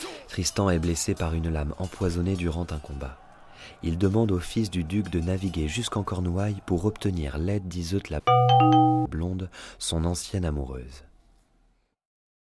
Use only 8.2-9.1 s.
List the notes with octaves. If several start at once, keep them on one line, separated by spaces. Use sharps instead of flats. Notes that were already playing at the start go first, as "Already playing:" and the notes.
B2 F#5
G5
D#4
G5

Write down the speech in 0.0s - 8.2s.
Tristan est blessé par une lame empoisonnée durant un combat. Il demande au fils du duc de naviguer jusqu'en Cornouailles pour obtenir l'aide d'Iseut la